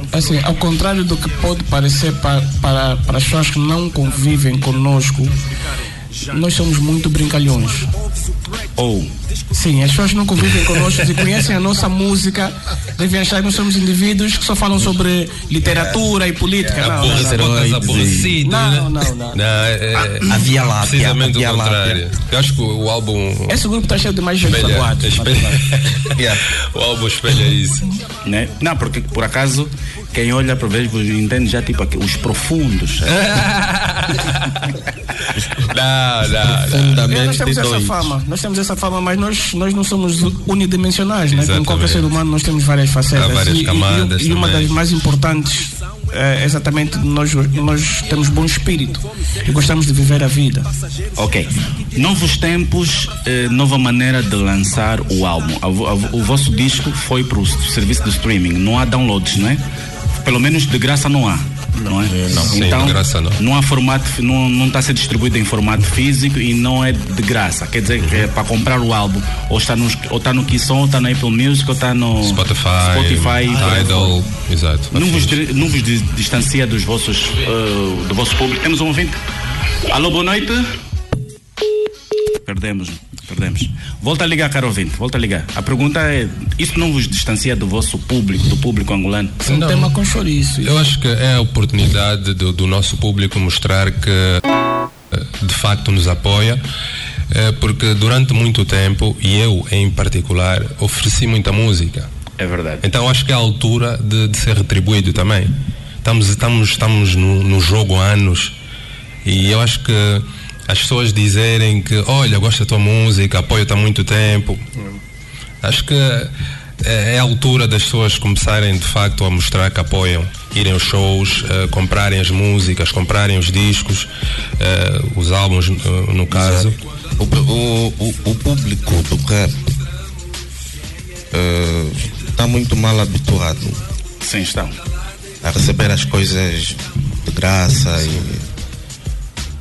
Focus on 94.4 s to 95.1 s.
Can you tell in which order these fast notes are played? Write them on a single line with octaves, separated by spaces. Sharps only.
C#4 E4 B2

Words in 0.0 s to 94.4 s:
Assim, ao contrário do que pode parecer para, para, para as pessoas que não convivem conosco, nós somos muito brincalhões. Ou. Sim, as pessoas não convivem conosco e conhecem a nossa música devem achar que nós somos indivíduos que só falam sobre literatura e política. Não, não, não. Não, não, não. Não, é, A Via Láctea, Precisamente a Via o contrário. Eu acho que o álbum. Esse grupo está cheio de mais gente aguado. o álbum espelha isso. Né? Não, porque por acaso quem olha para ver entende já tipo aqui, os profundos. Não, não, não. Nós Fama, nós temos essa fama, mas nós, nós não somos unidimensionais, né? Como qualquer ser humano, nós temos várias facetas. Há várias e, e- camadas e, uma também. das mais importantes é exatamente nós, nós temos bom espírito e gostamos de viver a vida. Ok. Novos tempos, eh, nova maneira de lançar o álbum. A a o vosso disco foi para o serviço de streaming. Não há downloads, não é? Pelo menos de graça não há. Não é? Não, sim, de graça não. há formato, não, não está a ser distribuído em formato físico e não é de graça. Quer dizer, que é para comprar o álbum, ou está, nos, ou está no Kisson, ou está na Apple Music, ou está no Spotify, Spotify aí Idol, exato. não vos, dir- não vos di- distancia dos vossos, eh, do vosso público. Temos um ouvinte. Alô, boa noite. Perdemos. Perdemos. Volta a ligar, caro ouvinte, volta a ligar. A pergunta é: isso não vos distancia do vosso público, do público angolano? É um Não. tema com chouriço. Eu acho que é a oportunidade do, do nosso público mostrar que